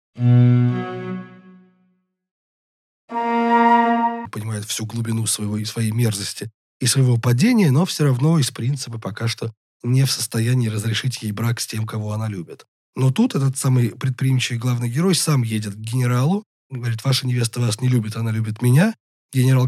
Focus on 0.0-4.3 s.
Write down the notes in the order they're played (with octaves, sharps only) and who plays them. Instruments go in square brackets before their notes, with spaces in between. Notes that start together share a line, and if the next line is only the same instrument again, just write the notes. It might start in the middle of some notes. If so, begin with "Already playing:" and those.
[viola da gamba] B2
F#3
[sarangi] A#3 [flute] A#5